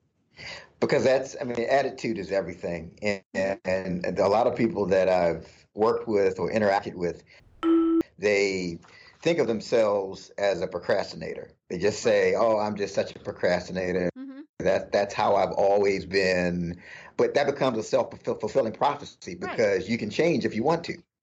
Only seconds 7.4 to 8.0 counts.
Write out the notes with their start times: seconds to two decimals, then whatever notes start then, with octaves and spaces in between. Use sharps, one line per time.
7.63 E4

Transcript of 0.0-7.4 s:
because that's i mean attitude is everything and, and, and a lot of people that i've worked with or interacted with